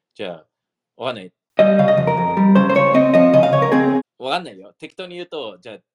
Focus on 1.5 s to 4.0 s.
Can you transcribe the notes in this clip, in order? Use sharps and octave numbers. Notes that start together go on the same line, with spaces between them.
G3 D#5
C#3 F5
D#5
F2
A#4
F2
G3
C#3 C5
C5
C#2 C#5
C4 D#5
F3 D#5
C#3 D#5
F5
C#2 C#5
A#4
C4 G#4